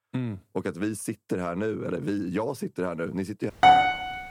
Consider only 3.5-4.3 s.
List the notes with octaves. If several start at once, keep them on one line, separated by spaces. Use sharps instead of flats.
F#5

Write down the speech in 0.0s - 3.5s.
Mm. Och att vi sitter här nu, eller vi, jag sitter här nu, ni sitter ju